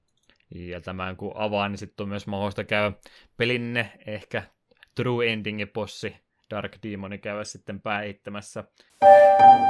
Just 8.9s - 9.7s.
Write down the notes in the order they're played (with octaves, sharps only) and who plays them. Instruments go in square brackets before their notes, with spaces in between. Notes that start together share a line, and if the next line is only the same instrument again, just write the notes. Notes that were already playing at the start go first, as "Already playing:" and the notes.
[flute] D5 [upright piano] G5
[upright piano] G5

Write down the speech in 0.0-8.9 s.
Ja tämän kun avaa, niin sitten on myös mahdollista käydä pelinne ehkä True Endingin possi Dark Demoni käydä sitten päihittämässä.